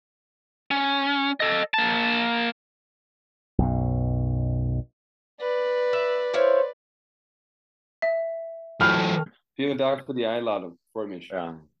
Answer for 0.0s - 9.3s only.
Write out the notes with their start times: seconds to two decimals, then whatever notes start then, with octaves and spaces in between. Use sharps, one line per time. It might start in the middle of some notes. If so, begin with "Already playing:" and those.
0.71 C#4
1.40 A4 D#5
1.74 A#3 A5
3.58 B1 F#2 B2
5.41 B4 D5
5.93 E5
6.34 E4 C5 C#5 F5
8.02 E5
8.81 A2 E3 F#3 F6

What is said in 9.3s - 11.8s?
Vielen Dank für die Einladung. Freue mich. Ja,